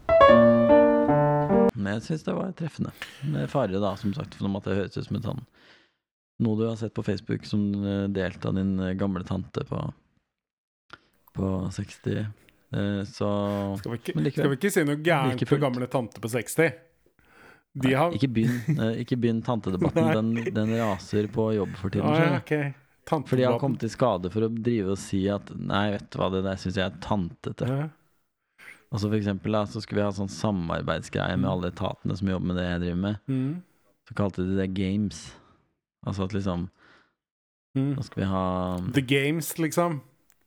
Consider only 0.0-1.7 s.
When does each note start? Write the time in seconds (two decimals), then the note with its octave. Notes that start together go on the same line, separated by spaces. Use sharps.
0.09 E5
0.21 C#5
0.28 A#2 D5
0.69 A#3 D4
1.08 D3
1.49 G3 A#3